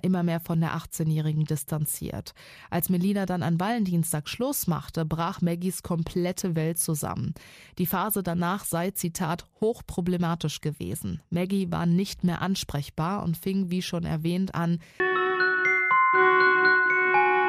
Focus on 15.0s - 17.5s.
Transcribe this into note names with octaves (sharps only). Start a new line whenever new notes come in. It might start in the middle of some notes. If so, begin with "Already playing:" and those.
Already playing: F#4 A6
E6
F#6
C7
C6
F#4 F#6
F#6
F#6
F#4 C#7
G#5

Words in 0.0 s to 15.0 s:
immer mehr von der 18-Jährigen distanziert. Als Melina dann an Valentinstag Schluss machte, brach Maggies komplette Welt zusammen. Die Phase danach sei, Zitat, hochproblematisch gewesen. Maggie war nicht mehr ansprechbar und fing, wie schon erwähnt, an,